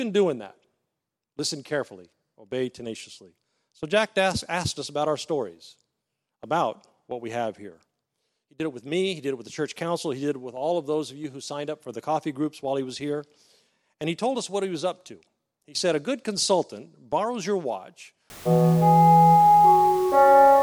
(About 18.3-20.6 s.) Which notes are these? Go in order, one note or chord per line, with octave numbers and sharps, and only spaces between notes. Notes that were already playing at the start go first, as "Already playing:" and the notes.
B2 E3
G#4
F#4
C#4 D5